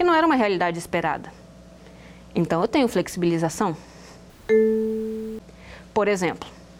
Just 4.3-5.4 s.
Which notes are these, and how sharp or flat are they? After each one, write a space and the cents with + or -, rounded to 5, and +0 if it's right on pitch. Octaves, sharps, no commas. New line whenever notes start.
A3 +0 A4 +0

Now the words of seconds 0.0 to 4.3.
não era uma realidade esperada. Então eu tenho flexibilização.